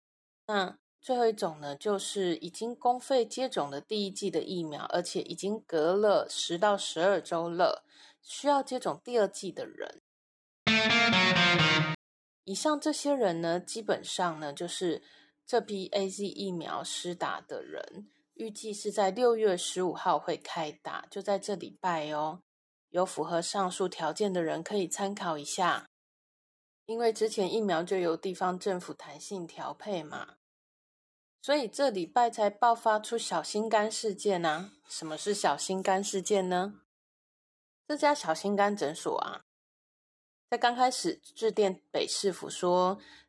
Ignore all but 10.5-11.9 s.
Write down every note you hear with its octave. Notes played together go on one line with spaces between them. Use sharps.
A3
A#3
F#3
F3
D#3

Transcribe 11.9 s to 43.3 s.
以上这些人呢，基本上呢，就是 这批 A Z 疫苗施打的人，预计是在六月十五号会开打，就在这礼拜哦。有符合上述条件的人可以参考一下，因为之前疫苗就由地方政府弹性调配嘛。所以这礼拜才爆发出小心肝事件呢？什么是小心肝事件呢？这家小心肝诊所啊，在刚开始致电北市府说，